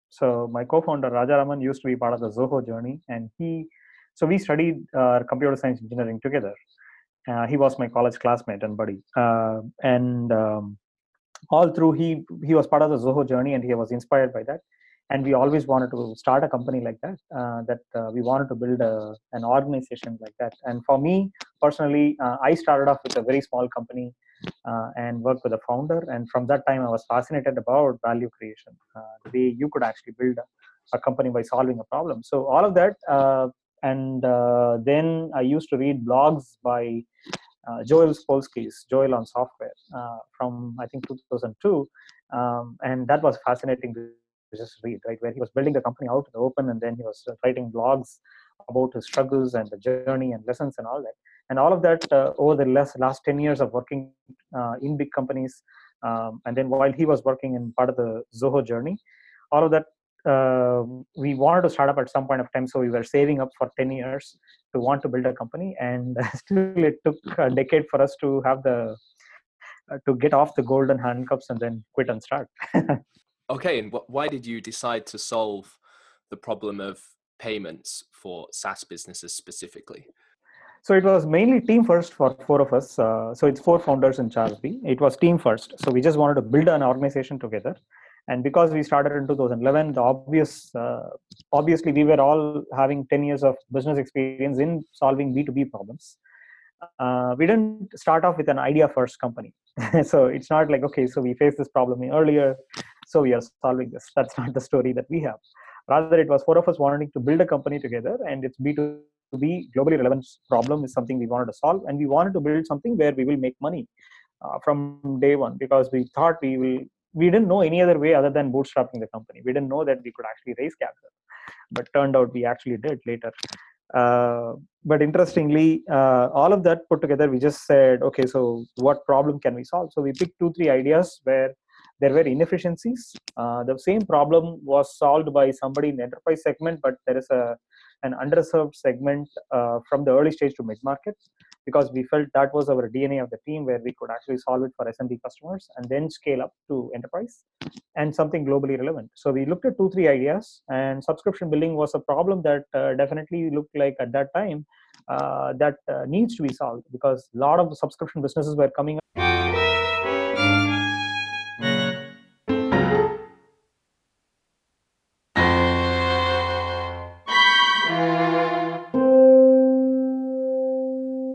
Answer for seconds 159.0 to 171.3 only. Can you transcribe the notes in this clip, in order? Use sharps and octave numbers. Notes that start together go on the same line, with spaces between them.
F2 F4 F#4 G5 D6 D#6
A#4 B4 E5
C#4 G4 B4 C#5
G#2 D4 F5 D6 F6
G#5
A#2 C#3 F#3 C#5 F#6 A#6
A3 C4
C#2 F#3 B3 F4 A#5 A#6
G#4 A4
F2 F#4 C5 A#6
B5 C#6 G6 B6
E3 F4
C4 C5